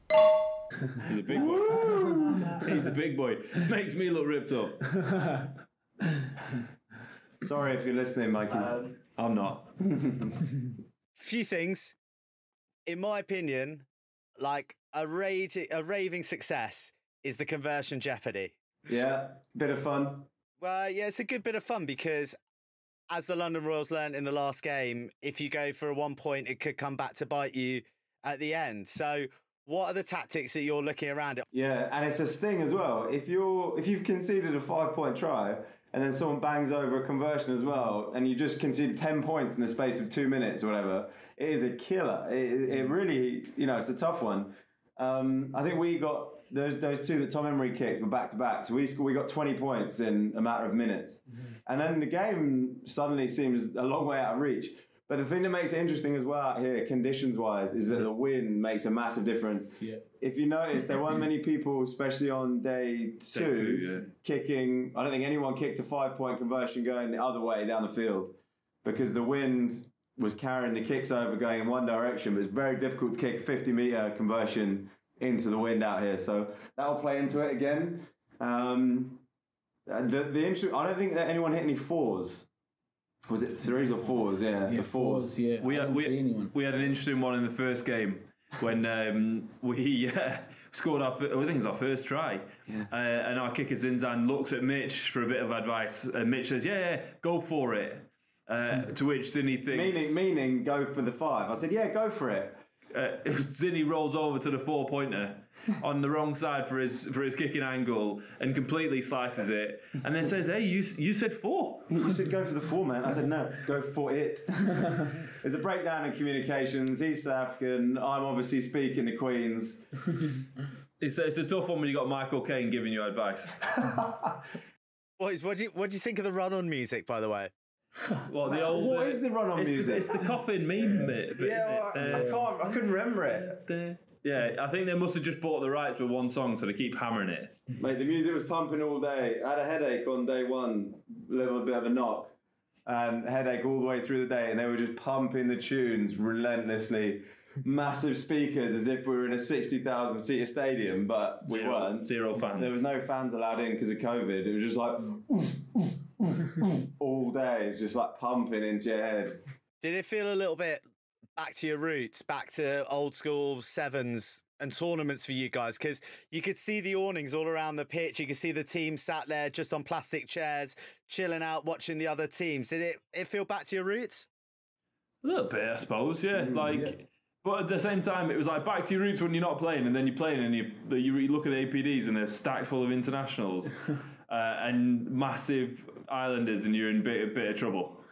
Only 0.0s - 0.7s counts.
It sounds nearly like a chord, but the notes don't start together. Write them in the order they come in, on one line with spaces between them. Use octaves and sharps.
D#5 A5 C#6